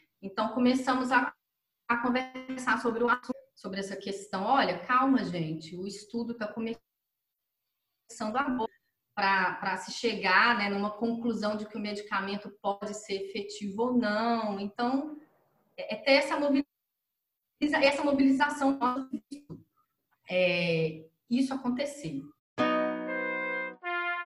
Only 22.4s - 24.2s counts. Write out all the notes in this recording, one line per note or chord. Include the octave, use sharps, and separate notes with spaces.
F#3 B3 D#4
B4 C5
F4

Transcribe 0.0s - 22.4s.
Então começamos a, a conversar sobre o assunto, sobre essa questão. Olha, calma, gente, o estudo está começando agora para se chegar né, numa conclusão de que o medicamento pode ser efetivo ou não. Então, é, é ter essa, mobiliza, essa mobilização é, isso acontecer.